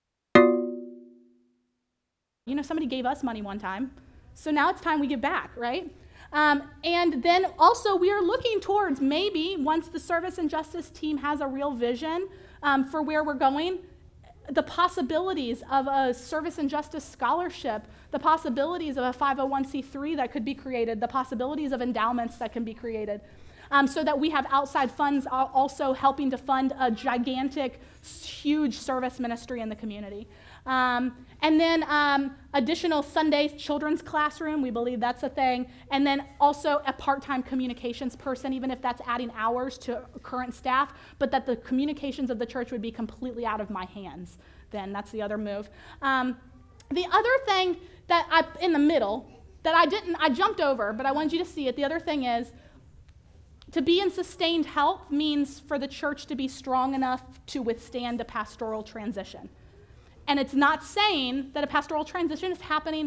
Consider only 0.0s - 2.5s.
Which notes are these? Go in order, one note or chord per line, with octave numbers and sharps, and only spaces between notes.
B3 F4 F#4 D5 D#6 C7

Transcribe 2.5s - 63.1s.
You know, somebody gave us money one time. So now it's time we give back, right? Um, and then also, we are looking towards maybe once the service and justice team has a real vision um, for where we're going, the possibilities of a service and justice scholarship, the possibilities of a 501c3 that could be created, the possibilities of endowments that can be created. Um, so that we have outside funds also helping to fund a gigantic, huge service ministry in the community. Um, and then um, additional Sunday children's classroom, we believe that's a thing. And then also a part time communications person, even if that's adding hours to current staff, but that the communications of the church would be completely out of my hands. Then that's the other move. Um, the other thing that I, in the middle, that I didn't, I jumped over, but I wanted you to see it. The other thing is, to be in sustained health means for the church to be strong enough to withstand a pastoral transition and it's not saying that a pastoral transition is happening.